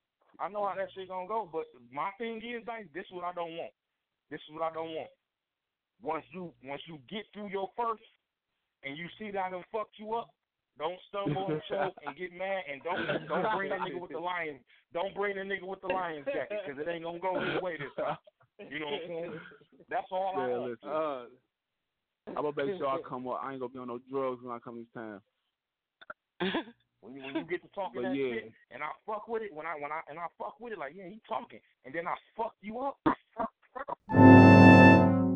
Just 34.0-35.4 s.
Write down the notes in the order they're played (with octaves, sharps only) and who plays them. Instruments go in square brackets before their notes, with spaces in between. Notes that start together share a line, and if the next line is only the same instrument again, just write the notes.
[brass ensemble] F#1 E4 A5 [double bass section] G#2 F#3 C4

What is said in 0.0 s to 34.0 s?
I know how that shit gonna go, but my thing is, like, this is what I don't want. This is what I don't want. Once you once you get through your first, and you see that I done fucked you up, don't stumble and choke and get mad, and don't don't bring that nigga with the lion. Don't bring the nigga with the lion's jacket, because it ain't gonna go his way this time. You know what I'm saying? That's all I Yeah, want. listen. Uh, I'm gonna make sure I come up. I ain't gonna be on no drugs when I come this time. When you when you get to talking that yeah. shit, and I fuck with it, when I when I and I fuck with it, like yeah, he talking, and then I fuck you up.